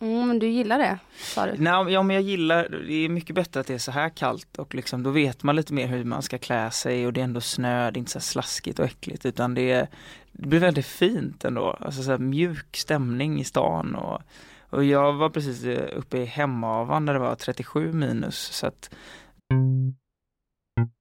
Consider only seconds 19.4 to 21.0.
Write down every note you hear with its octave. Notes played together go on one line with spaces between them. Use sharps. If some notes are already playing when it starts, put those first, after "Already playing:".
C3
A#2